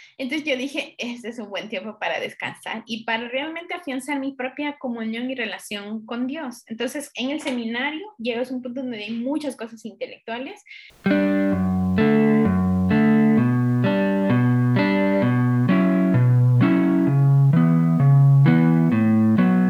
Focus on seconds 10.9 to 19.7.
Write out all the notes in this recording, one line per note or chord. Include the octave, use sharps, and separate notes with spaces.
G3 D4
F#2
D3 A3
F#2
D3 A3
B2
G3 D4
B2
G3 D4
B2
F#3 C#4 E4
B2
F#3 C#4 E4
C#3
E3 B3
C#3
E3 B3
A2
F#3 B3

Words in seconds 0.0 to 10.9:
entonces yo dije, este es un buen tiempo para descansar y para realmente afianzar mi propia comunión y relación con Dios. Entonces, en el seminario llegas a un punto donde hay muchas cosas intelectuales,